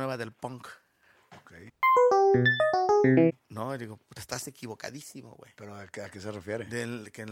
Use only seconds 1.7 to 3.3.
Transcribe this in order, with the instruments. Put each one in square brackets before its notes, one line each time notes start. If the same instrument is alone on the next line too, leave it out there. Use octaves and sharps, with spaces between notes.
[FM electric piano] C6
B4
G4
B2
A6
D#5
F#4
G#4
C3
E3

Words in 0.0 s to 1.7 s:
nueva del punk, Ok.